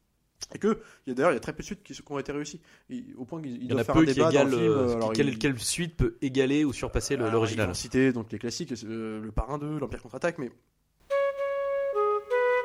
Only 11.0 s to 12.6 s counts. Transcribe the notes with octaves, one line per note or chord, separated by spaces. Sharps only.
C#5
C#5
G#4
B4